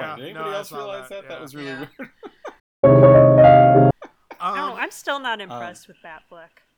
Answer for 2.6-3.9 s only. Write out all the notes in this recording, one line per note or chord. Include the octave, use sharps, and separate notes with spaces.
C2 C3 D#3 G#3 C#5
C#5
D#5
D#5
F5
C3 D#3 G#3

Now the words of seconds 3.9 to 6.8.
I don't know, Um, I'm still not impressed with Batfleck.